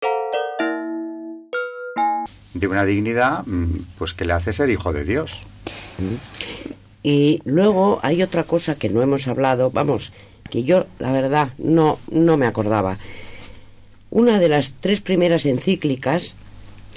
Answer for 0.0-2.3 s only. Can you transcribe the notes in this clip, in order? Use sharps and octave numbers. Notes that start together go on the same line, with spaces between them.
A4 C5 F5 F#5 A#5
A#4 D5 F#5
A#3 E4 E5
B4 F6
A#3 E4 G#5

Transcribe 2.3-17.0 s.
de una dignidad mm, pues que le hace ser hijo de Dios. Y luego hay otra cosa que no hemos hablado, vamos, que yo la verdad no, no me acordaba. Una de las tres primeras encíclicas